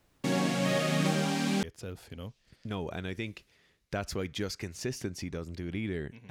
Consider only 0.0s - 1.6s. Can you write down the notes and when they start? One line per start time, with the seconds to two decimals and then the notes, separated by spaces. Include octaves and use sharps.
0.24 C3 D#3 F#3 A#3 C#4 C#5
0.65 D#5
1.05 D#3 G3 A#3 C#4 G5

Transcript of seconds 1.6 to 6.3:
itself you know No, and I think that's why just consistency doesn't do it either. Mm-hmm.